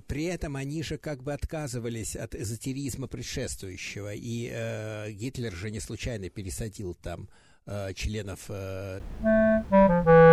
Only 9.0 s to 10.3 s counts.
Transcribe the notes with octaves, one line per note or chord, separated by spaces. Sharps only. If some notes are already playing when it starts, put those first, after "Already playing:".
A3
G3
F3
E3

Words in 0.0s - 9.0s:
при этом они же как бы отказывались от эзотеризма предшествующего, и э, Гитлер же не случайно пересадил там э, членов э,